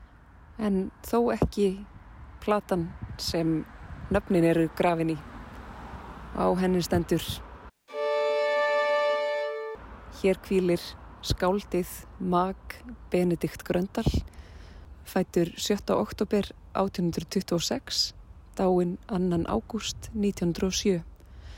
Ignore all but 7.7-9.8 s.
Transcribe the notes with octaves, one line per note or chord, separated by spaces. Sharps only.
A4 D5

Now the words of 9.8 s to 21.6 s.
hér kvílir skáldið Mag Benedikt Gröndal fætur 7. oktober 1826 dáinn 2. ágúst 1907